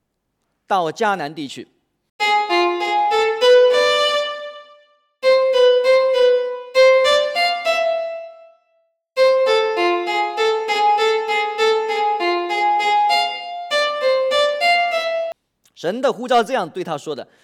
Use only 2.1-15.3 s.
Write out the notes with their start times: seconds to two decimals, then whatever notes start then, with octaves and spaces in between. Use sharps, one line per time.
2.20 G#4
2.50 F4
2.80 G#4
3.11 A4
3.42 B4
3.71 D5
5.23 C5
5.54 B4
5.84 C5
6.14 B4
6.75 C5
7.05 D5
7.35 F5
7.66 E5
9.17 C5
9.47 A4
9.77 F4
10.07 G#4
10.37 A4
10.68 G#4
10.98 A4
11.28 G#4
11.58 A4
11.89 G#4
12.20 F4
12.50 G#4
12.80 G#4
13.10 F5
13.71 D5
14.01 C5
14.31 D5
14.61 F5
14.92 E5